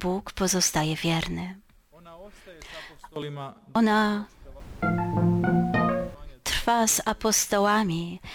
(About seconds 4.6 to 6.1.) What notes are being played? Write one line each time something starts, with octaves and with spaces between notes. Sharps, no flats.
A2 F3 F5
A5
A2 F3
A#2 F3 F#5
A#2 F3 D#5
C#5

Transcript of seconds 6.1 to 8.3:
trwa z apostołami